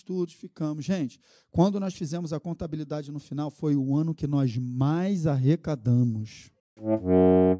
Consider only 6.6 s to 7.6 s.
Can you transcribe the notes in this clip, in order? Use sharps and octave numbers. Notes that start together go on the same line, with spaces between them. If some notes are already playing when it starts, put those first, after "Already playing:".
A2
F#2